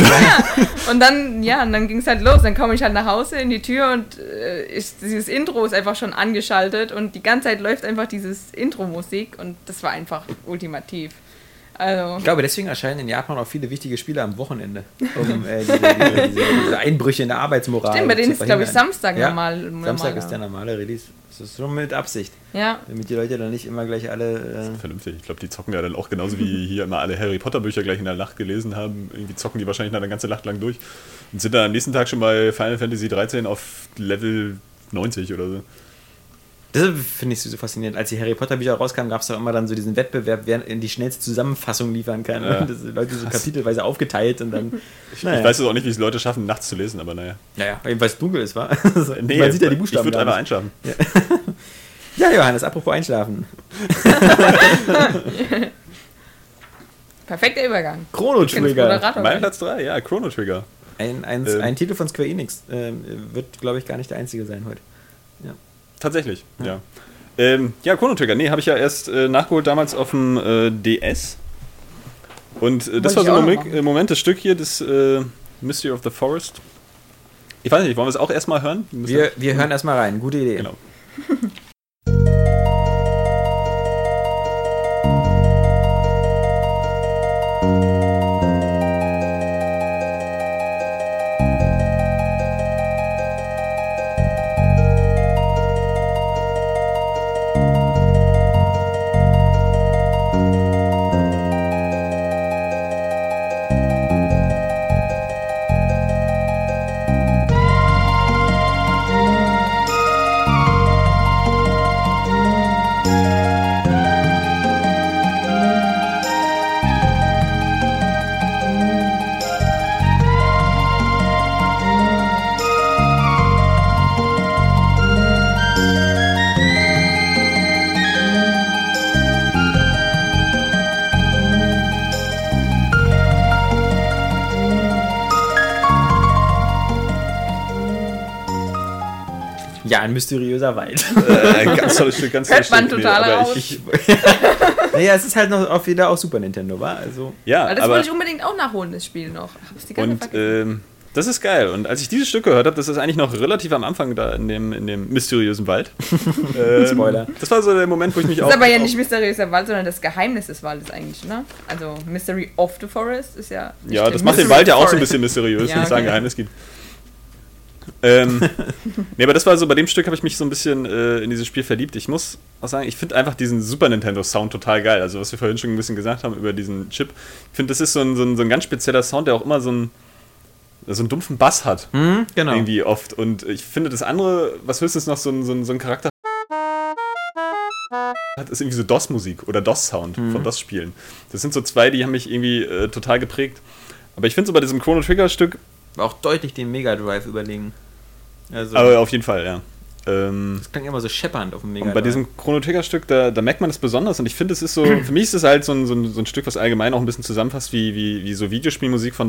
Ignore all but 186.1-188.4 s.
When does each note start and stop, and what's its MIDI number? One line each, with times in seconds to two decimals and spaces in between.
186.25 186.42 69
186.51 186.92 63
186.97 187.13 70
187.15 187.29 77
187.36 187.52 64
187.52 187.68 68
187.70 187.85 88
187.92 188.11 59
188.15 188.34 76